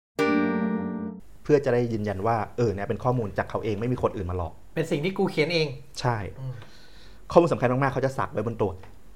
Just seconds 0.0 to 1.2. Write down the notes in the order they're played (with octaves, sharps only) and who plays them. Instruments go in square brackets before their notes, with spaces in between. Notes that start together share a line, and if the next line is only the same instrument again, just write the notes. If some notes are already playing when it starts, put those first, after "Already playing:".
[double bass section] F#2 A3 A#3 [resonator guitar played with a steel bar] D4 G4 A#4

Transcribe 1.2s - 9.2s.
เพื่อจะได้ยืนยันว่าเออเนี่ยเป็นข้อมูลจากเขาเองไม่มีคนอื่นมาหลอก เป็นสิ่งที่กูเขียนเองใช่อืมข้อมูลสำคัญมากๆ เขาจะสักไว้บนตัว